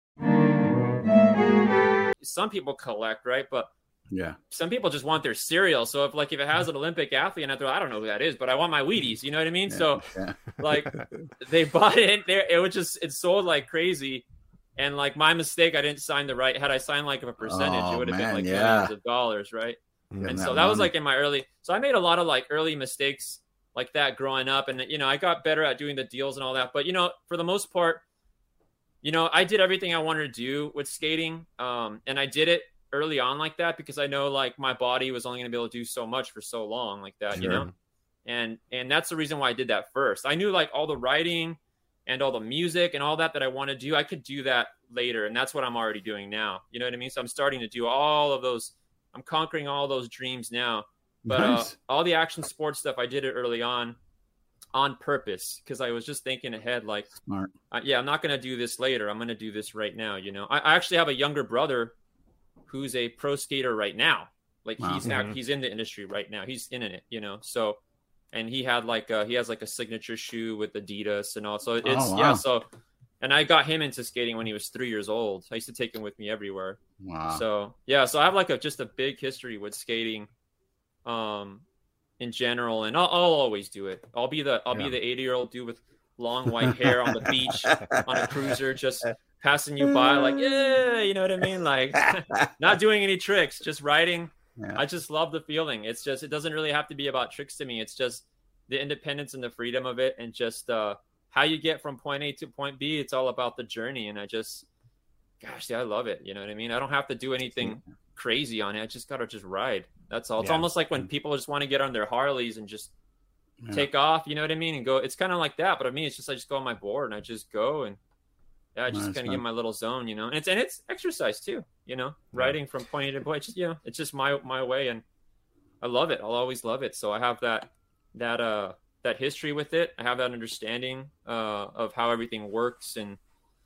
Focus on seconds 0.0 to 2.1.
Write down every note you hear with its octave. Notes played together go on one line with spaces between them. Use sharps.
D3 D#3 G3 A#3 D4
B2
A2 G#3 A#3 E5
G#3 A#3 F#4 G#4
G4 A4 B4